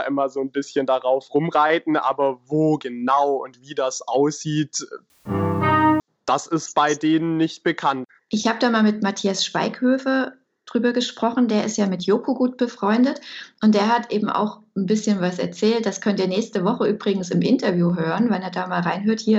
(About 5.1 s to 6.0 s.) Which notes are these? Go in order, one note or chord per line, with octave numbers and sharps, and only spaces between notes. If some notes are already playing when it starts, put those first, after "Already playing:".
G2 E3
C3 D#4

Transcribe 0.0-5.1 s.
immer so ein bisschen darauf rumreiten, aber wo genau und wie das aussieht,